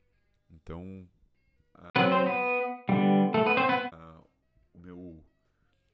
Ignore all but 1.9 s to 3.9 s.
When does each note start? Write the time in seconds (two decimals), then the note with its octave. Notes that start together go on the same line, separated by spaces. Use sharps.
1.96 F#3 B3 C4 B4
2.12 C4 C5
2.26 B3 B4
2.89 D3 G3 B3
3.34 A3 A4
3.46 B3 B4
3.57 C4 C5
3.69 B3 B4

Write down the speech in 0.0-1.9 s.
Então,